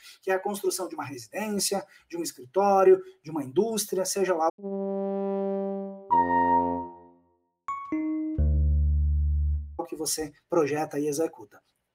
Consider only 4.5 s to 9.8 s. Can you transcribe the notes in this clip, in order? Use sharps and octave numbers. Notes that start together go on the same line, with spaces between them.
G3
F2 A#5
C#6
D#4
D2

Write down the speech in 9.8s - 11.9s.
o que você projeta e executa.